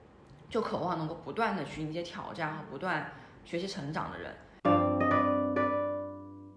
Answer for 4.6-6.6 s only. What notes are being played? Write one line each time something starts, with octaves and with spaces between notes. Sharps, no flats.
G2 F3 C4 D5 F5
D#5
B4 D5
B4 D5